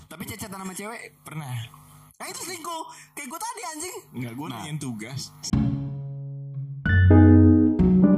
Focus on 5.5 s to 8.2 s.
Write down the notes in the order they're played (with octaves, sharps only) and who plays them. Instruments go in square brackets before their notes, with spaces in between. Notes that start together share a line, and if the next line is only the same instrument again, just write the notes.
[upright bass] C#3
[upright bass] F#2 [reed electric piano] F#6 A6
[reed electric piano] B3 D#4 G#4
[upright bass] C#3 [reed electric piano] F#3
[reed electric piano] G3 G#3 D4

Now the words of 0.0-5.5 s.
Tapi cecetan sama cewek Pernah. Nah itu selingkuh Kayak gue tadi anjing Enggak gue Nah. nanyain tugas.